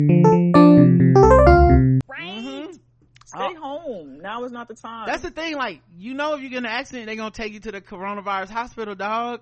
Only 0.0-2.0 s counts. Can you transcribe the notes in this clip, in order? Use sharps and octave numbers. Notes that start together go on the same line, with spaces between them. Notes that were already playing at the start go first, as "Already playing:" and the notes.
Already playing: D3
F3
A4
F3
F3 D4 D5
C3
C3
G4
C2 A4
C5
D5
D2 F4 F5
C3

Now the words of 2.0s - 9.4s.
Right. Mm-hmm. Stay oh. home. Now is not the time. That's the thing. Like, you know, if you get in an accident, they're gonna take you to the coronavirus hospital, dog.